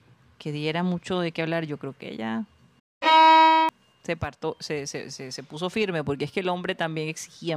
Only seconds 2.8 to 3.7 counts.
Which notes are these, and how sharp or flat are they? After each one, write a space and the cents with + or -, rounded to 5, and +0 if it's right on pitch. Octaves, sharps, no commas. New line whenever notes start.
D#4 +45